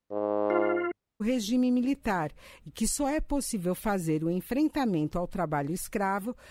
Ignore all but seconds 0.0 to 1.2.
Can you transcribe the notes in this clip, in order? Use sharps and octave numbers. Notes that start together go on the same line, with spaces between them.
G#2
F4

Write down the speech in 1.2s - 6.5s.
regime militar e que só é possível fazer o enfrentamento ao trabalho escravo